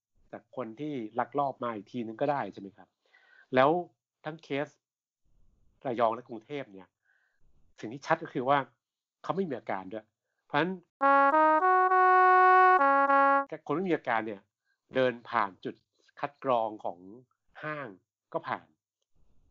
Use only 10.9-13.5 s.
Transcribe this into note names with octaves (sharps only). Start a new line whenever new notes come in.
C#4
D#4
F#4
F#4
C#4
C#4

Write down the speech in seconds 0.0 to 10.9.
จากคนที่ลักลอบมาอีกทีนึงก็ได้ใช่ไหมครับแล้วทั้งเคสระยองและกรุงเทพเนี่ยสิ่งที่ชัดก็คือว่าเขาไม่มีอาการด้วยเพราะฉะนั้น